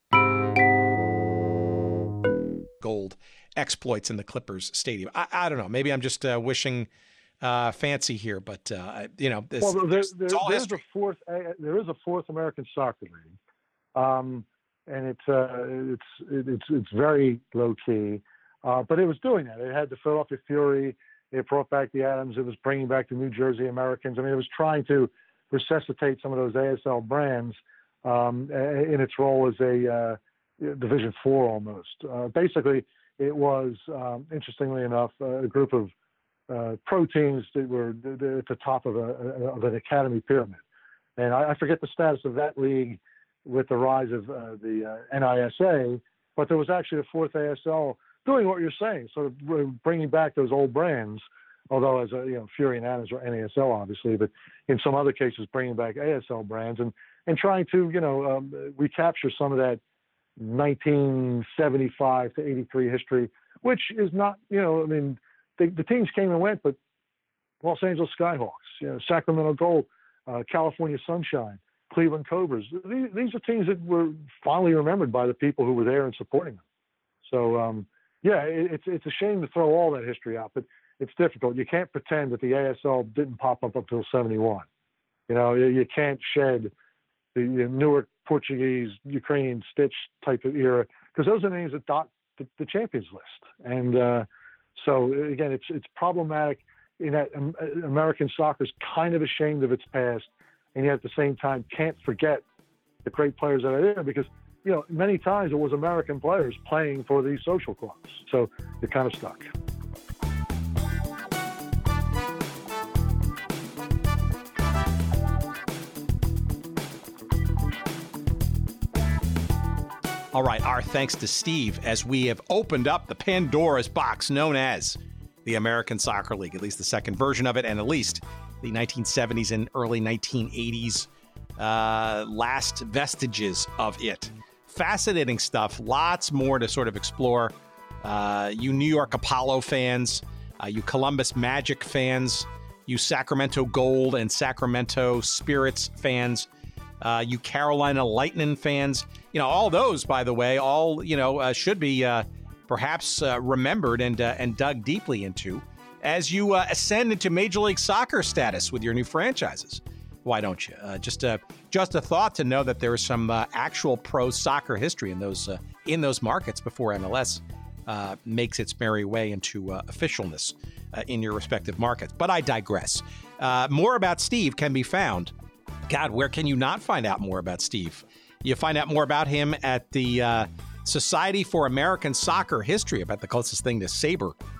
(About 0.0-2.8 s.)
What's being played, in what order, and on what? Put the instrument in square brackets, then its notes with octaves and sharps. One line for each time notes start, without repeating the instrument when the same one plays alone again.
[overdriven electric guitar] G#2 [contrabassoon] C3 [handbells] B5 [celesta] E6 D7
[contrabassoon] C3 [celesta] F#5 B6 [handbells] D7
[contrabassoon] F2
[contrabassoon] E1 [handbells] B4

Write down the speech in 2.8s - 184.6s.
gold exploits in the Clippers stadium. I, I don't know. Maybe I'm just uh, wishing uh, fancy here, but uh, you know, this, well, there, there, there's a fourth. there is a fourth American Soccer League, um, and it's uh, it's it's it's very low key, uh, but it was doing that. It had the Philadelphia Fury. It brought back the Atoms. It was bringing back the New Jersey Americans. I mean, it was trying to resuscitate some of those ASL brands um, in its role as a uh, Division Four almost. Uh, basically, it was um, interestingly enough a group of uh, pro teams that were at the top of, a, of an academy pyramid. And I, I, forget the status of that league with the rise of uh, the uh, NISA, but there was actually a fourth ASL doing what you're saying, sort of bringing back those old brands. Although, as a, you know, Fury and Atoms are NASL, obviously, but in some other cases, bringing back ASL brands and and trying to, you know, um, recapture some of that 1975 to 83 history, which is not, you know, I mean, the, the teams came and went, but Los Angeles Skyhawks, you know, Sacramento Gold, uh, California Sunshine, Cleveland Cobras. These, these, are teams that were fondly remembered by the people who were there and supporting them. So, um, yeah, it, it's it's a shame to throw all that history out, but it's difficult. You can't pretend that the ASL didn't pop up until '71. You know, you, can't shed the Newark Portuguese, Ukrainian Sitch type of era because those are names that dot the, the champions list. And uh, so again, it's it's problematic in that American soccer is kind of ashamed of its past, and yet at the same time can't forget the great players that are there because you know many times it was American players playing for these social clubs. So you're kind of stuck. All right, our thanks to Steve as we have opened up the Pandora's box known as the American Soccer League, at least the second version of it, and at least the 1970s and early 1980s uh, last vestiges of it. Fascinating stuff, lots more to sort of explore. Uh, you New York Apollo fans, uh, you Columbus Magic fans, you Sacramento Gold and Sacramento Spirits fans uh, you Carolina Lightning fans. You know, all those, by the way, all you know uh, should be uh, perhaps uh, remembered and uh, and dug deeply into as you uh, ascend into Major League Soccer status with your new franchises. Why don't you? just a just a thought to know that there is some actual pro soccer history in those in those markets before MLS uh, makes its merry way into uh, officialness uh, in your respective markets. But I digress. more about Steve can be found God, where can you not find out more about Steve? You find out more about him at the uh, Society for American Soccer History, about the closest thing to SABR